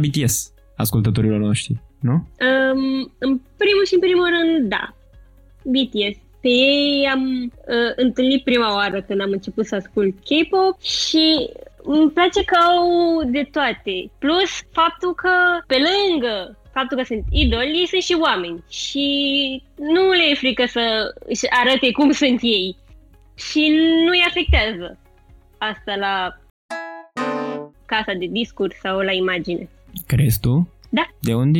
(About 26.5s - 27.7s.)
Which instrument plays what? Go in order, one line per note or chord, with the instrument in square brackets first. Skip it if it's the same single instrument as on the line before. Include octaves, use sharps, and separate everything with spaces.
[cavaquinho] E4 G#5
[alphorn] D3 [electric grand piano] B3 C4 D4 [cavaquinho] C5 D5 D#5